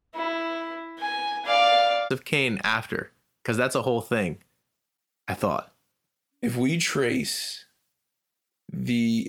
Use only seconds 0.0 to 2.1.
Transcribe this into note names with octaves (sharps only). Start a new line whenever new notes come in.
E4
G#5
D5 F5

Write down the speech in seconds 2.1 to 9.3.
of Cain after, because that's a whole thing. I thought. if we trace the